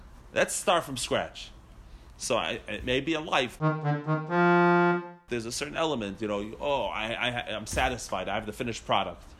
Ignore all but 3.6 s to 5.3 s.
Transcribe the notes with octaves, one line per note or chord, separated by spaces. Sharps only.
D#3
D3
D#3
F3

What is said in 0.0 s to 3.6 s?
let's start from scratch. So I, it may be in life.